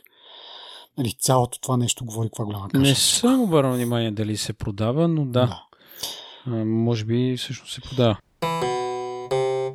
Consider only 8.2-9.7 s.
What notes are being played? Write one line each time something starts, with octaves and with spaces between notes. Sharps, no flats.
E3
B2
C3